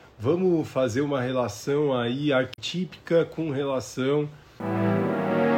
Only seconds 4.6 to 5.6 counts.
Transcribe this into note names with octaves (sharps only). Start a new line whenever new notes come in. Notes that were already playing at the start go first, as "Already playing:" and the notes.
Already playing: A2 E3 G3 B3 E4
D#3 F#3 A#3 C#4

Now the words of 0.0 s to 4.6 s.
Vamos fazer uma relação aí arquetípica com relação